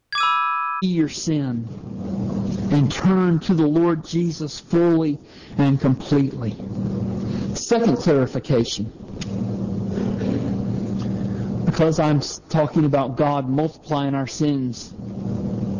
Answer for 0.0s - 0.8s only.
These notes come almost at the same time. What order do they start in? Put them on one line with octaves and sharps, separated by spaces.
G#6 D6 D#7 E6 B5